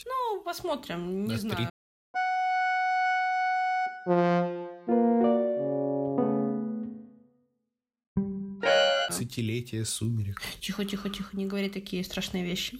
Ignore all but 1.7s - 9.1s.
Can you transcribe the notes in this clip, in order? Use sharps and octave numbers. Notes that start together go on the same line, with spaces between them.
F#5
F3
A#3 F4 B4
F#4 D5
C#3
A3 B3
G3
A#4 C#5 D#5 F5 G5 F#6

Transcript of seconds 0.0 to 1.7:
Ну, посмотрим, не на знаю.